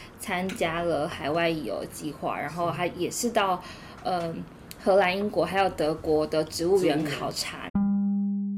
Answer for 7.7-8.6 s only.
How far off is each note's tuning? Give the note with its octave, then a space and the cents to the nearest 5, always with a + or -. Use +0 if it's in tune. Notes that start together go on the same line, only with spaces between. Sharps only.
G3 +35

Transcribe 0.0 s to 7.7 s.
参加了海外旅游计划，然后他也是到嗯、呃、荷兰、英国还有德国的植物园考察。